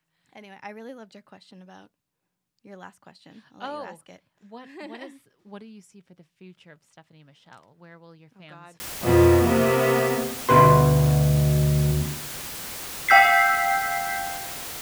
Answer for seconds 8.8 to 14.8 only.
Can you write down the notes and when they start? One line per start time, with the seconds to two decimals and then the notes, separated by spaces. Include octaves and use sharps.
9.03 F2 B2 F3
9.42 C3 A#3 B3
10.49 D2 B2 B4 C6
13.09 F5 G5 E6 G6 B6 C7